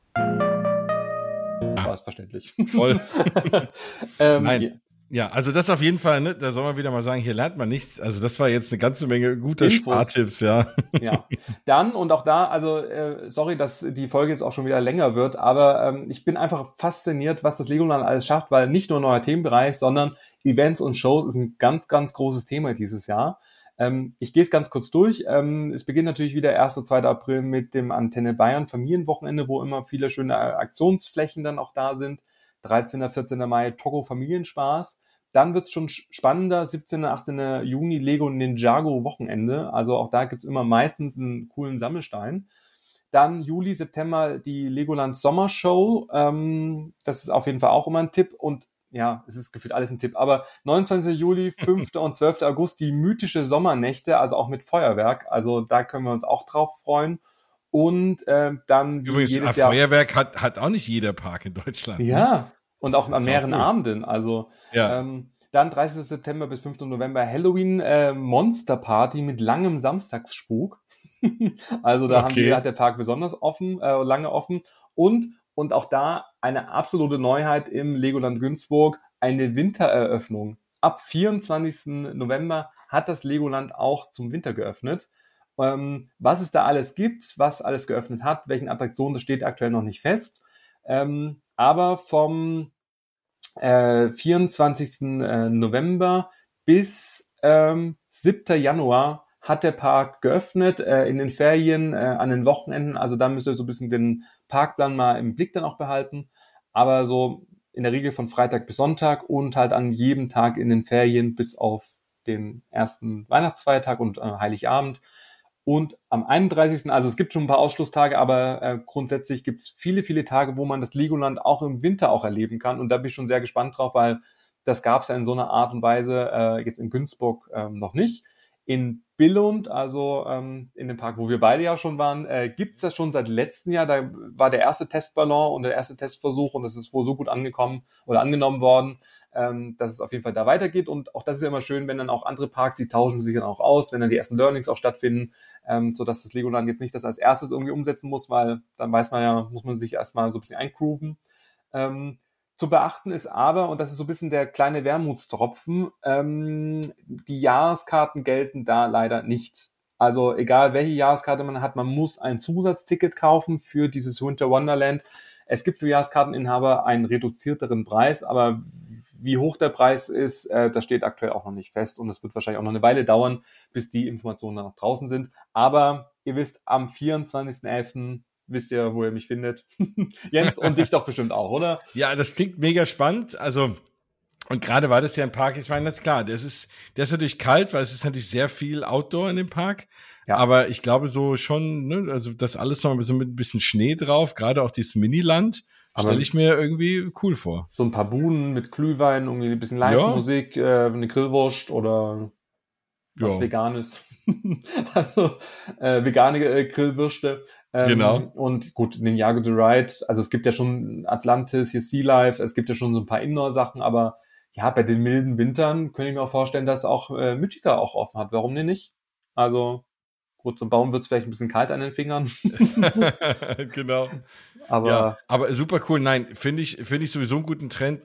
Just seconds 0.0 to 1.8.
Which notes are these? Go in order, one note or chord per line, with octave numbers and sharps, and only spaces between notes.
A#2 F3 G#3 F5
D5
D5
D#5
A#2 F3 A#3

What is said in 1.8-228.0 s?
das war es verständlich. Voll. ähm, Nein. Ja, also das auf jeden Fall, ne, da soll man wieder mal sagen, hier lernt man nichts. Also das war jetzt eine ganze Menge guter Infos. Spartipps, ja. Ja. Dann und auch da, also äh, sorry, dass die Folge jetzt auch schon wieder länger wird, aber ähm, ich bin einfach fasziniert, was das Legoland alles schafft, weil nicht nur ein neuer Themenbereich, sondern Events und Shows ist ein ganz, ganz großes Thema dieses Jahr. Ähm, ich gehe es ganz kurz durch. Ähm, es beginnt natürlich wieder 1. 2. April mit dem Antenne Bayern Familienwochenende, wo immer viele schöne Aktionsflächen dann auch da sind. 13. 14. Mai Togo Familienspaß. Dann wird's schon spannender, 17. 18. Juni Lego Ninjago Wochenende. Also auch da gibt's immer meistens einen coolen Sammelstein. Dann Juli, September die Legoland Sommershow. Ähm, das ist auf jeden Fall auch immer ein Tipp. Und ja, es ist gefühlt alles ein Tipp, aber 29. Juli, 5. und 12. August die mythische Sommernächte, also auch mit Feuerwerk. Also da können wir uns auch drauf freuen. Und äh, dann wie Übrigens, jedes Jahr Feuerwerk hat, hat auch nicht jeder Park in Deutschland. Ne? Ja, ne? und auch an mehreren cool. Abenden. Also ja. ähm, dann 30. September bis 5. November Halloween äh, Monster Party mit langem Samstagsspuk. also da okay. haben wir, hat der Park besonders offen, äh, lange offen. Und und auch da eine absolute Neuheit im Legoland Günzburg, eine Wintereröffnung. Ab 24. November hat das Legoland auch zum Winter geöffnet. Ähm, was es da alles gibt, was alles geöffnet hat, welchen Attraktionen, das steht aktuell noch nicht fest. Ähm, aber vom äh, 24. Äh, November bis ähm, 7. Januar hat der Park geöffnet äh, in den Ferien, äh, an den Wochenenden. Also da müsst ihr so ein bisschen den Parkplan mal im Blick dann auch behalten. Aber so in der Regel von Freitag bis Sonntag und halt an jedem Tag in den Ferien bis auf den ersten Weihnachtsfeiertag und äh, Heiligabend. Und am 31. also es gibt schon ein paar Ausschlusstage, aber äh, grundsätzlich gibt es viele, viele Tage, wo man das Legoland auch im Winter auch erleben kann. Und da bin ich schon sehr gespannt drauf, weil das gab es ja in so einer Art und Weise äh, jetzt in Günzburg ähm, noch nicht. In Billund, also ähm, in dem Park, wo wir beide ja schon waren, äh, gibt das schon seit letztem Jahr. Da war der erste Testballon und der erste Testversuch und es ist wohl so gut angekommen oder angenommen worden, ähm, dass es auf jeden Fall da weitergeht. Und auch das ist ja immer schön, wenn dann auch andere Parks, die tauschen sich dann auch aus, wenn dann die ersten Learnings auch stattfinden, ähm, so dass das Legoland jetzt nicht das als erstes irgendwie umsetzen muss, weil dann weiß man ja, muss man sich erstmal so ein bisschen eingrooven. Ähm, zu beachten ist aber, und das ist so ein bisschen der kleine Wermutstropfen, ähm, die Jahreskarten gelten da leider nicht. Also egal welche Jahreskarte man hat, man muss ein Zusatzticket kaufen für dieses Winter Wonderland. Es gibt für Jahreskarteninhaber einen reduzierteren Preis, aber wie hoch der Preis ist, äh, das steht aktuell auch noch nicht fest und es wird wahrscheinlich auch noch eine Weile dauern, bis die Informationen dann noch draußen sind. Aber ihr wisst, am 24.11 wisst ihr, wo ihr mich findet. Jens und dich doch bestimmt auch, oder? Ja, das klingt mega spannend. Also, und gerade war das ja ein Park, ich meine, das ist klar, das ist, der ist natürlich kalt, weil es ist natürlich sehr viel Outdoor in dem Park. Ja. Aber ich glaube so schon, ne, also das alles noch so mit ein bisschen Schnee drauf, gerade auch dieses Miniland, stelle ich mir irgendwie cool vor. So ein paar Buhnen mit Glühwein, irgendwie ein bisschen Live-Musik, ja. äh, eine Grillwurst oder was ja. Veganes. also äh, vegane äh, Grillwürste. Ähm, genau. Und gut, Ninjago the Ride, also es gibt ja schon Atlantis, hier Sea Life, es gibt ja schon so ein paar Indoor-Sachen, aber ja, bei den milden Wintern könnte ich mir auch vorstellen, dass auch äh, Mythica auch offen hat. Warum denn nicht? Also Gut, zum Baum wird es vielleicht ein bisschen kalt an den Fingern. genau. Aber, ja, aber super cool. Nein, finde ich, finde ich sowieso einen guten Trend.